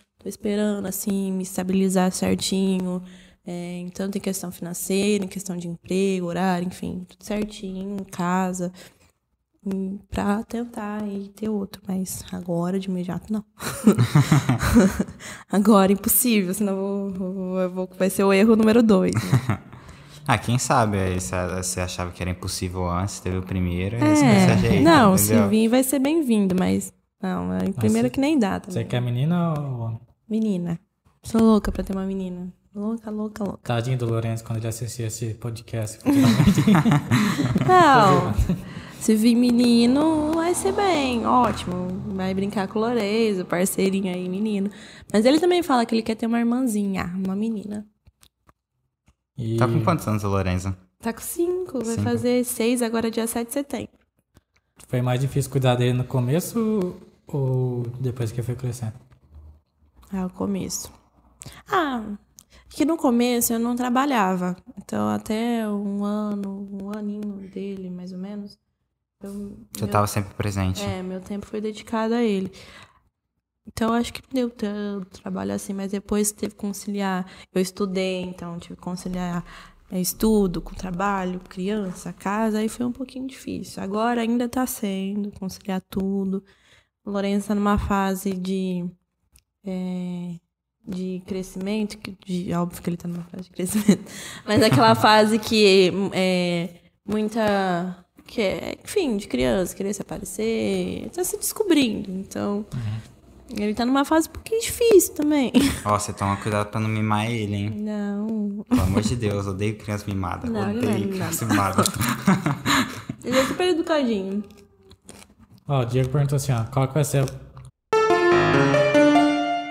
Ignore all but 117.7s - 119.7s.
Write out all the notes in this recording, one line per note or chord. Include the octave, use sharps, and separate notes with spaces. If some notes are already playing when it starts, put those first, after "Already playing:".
A4
F4
G#1
C#3
D5
D4
F5